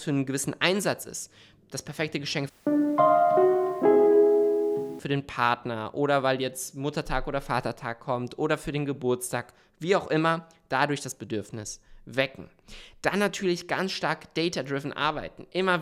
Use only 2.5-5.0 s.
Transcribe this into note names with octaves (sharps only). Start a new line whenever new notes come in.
D4
D#5 F5 C6
F#4
C4 E4 G#4